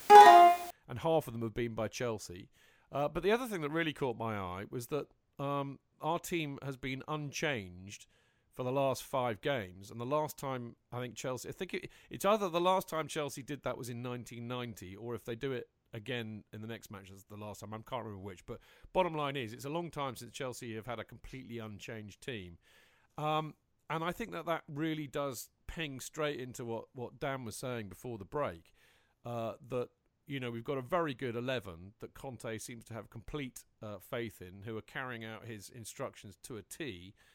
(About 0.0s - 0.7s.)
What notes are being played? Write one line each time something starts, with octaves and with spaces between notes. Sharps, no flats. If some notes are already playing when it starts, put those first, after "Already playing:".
G#4
B4
D#5
F4